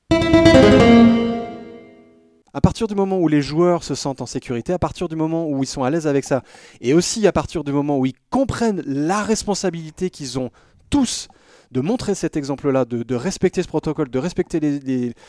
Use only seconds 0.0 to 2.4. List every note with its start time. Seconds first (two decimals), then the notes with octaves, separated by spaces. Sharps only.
0.11 E4
0.22 E4
0.33 E4
0.45 E4
0.54 C4
0.63 G#3
0.71 C4
0.80 A#3